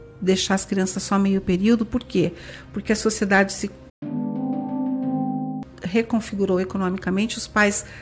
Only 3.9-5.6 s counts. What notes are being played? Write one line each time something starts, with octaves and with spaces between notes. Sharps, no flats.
D#3 G#3 B3 D4
C4
D4
C4
C4
D#3 G#3 B3 C4